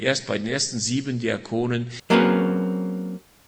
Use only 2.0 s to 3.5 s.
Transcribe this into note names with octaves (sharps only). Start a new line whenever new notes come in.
F#3 A#3 C4 C#4 G#4 B4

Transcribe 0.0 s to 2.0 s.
erst, bei den ersten sieben Diakonen